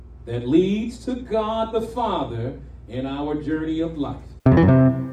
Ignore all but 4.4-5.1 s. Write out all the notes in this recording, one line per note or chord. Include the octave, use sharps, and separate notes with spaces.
C3
F2
E3
F#2
C3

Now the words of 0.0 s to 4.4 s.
that leads to God the Father in our journey of life.